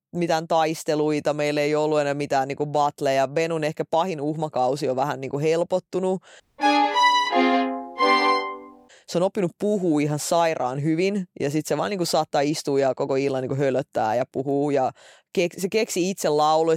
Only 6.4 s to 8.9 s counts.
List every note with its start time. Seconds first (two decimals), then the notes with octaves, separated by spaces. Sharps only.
6.61 D4 G#4 G#5
6.96 B5
7.31 C4 F4 G#4
8.00 B3 D4 G4 C6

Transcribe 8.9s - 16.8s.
Se on oppinut puhua ihan sairaan hyvin ja sitten se vaan niin kuin saattaa istua ja koko illan niin kuin hölöttää ja puhuu ja kek- se keksi itse lauluja.